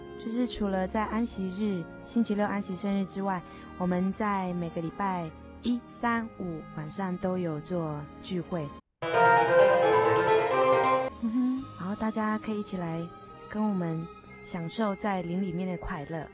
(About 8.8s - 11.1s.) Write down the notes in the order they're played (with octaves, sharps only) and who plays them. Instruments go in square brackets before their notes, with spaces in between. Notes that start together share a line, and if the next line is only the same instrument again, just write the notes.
[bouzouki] E3
[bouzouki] F3 [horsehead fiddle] A#4
[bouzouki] F3
E3
[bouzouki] F3 [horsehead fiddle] C5
[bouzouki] G3
F3
[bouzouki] E3 [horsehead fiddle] A4
[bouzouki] A2
A#2
F3
A3
A#3
[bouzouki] C4 [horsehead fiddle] G4
[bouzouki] C4
A#3
C4